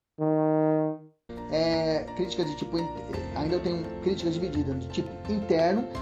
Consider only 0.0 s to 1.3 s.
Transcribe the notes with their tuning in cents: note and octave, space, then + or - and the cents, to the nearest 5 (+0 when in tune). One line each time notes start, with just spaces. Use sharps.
D#3 +0